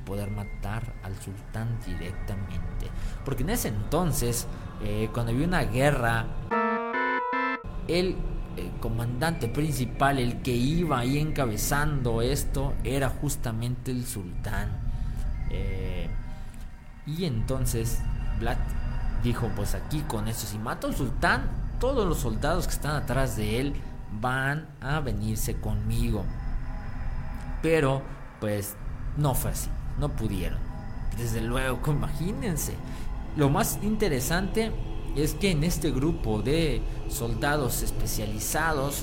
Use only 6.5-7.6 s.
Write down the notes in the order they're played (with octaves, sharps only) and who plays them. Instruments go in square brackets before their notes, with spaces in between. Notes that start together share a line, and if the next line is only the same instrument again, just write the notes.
[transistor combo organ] A3 [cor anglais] A#3 [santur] A#4 E5
[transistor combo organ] C4 F#4 A4 [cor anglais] B4
[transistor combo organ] C4 E5 A5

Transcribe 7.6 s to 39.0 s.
el, comandante principal, el que iba ahí encabezando esto, era justamente el sultán. Eh, y entonces Vlad dijo, pues aquí con eso, si mato al sultán, todos los soldados que están atrás de él van a venirse conmigo. Pero pues no fue así, no pudieron. Desde luego, imagínense. Lo más interesante es que en este grupo de soldados especializados